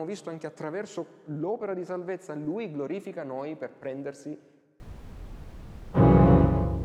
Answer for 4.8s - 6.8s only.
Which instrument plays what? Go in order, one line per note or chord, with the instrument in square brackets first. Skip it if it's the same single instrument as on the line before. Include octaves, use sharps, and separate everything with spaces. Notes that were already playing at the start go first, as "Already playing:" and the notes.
[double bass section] C2 F#2 A#2 C#3 E3 F3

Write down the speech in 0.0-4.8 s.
visto anche attraverso l'opera di salvezza, Lui glorifica noi per prendersi